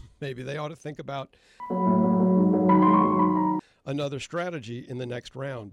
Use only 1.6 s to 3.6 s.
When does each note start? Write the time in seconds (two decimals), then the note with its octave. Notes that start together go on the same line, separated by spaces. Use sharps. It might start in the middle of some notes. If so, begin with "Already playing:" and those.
Already playing: B5
1.70 F#3
1.86 A2
2.04 F#3
2.20 F#3
2.36 G#2
2.53 F#3
2.69 D#3 B5
2.82 G#2 C6
2.93 C#6
3.03 F#3 C6
3.19 D#3 B5
3.36 A#5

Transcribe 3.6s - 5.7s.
another strategy in the next round.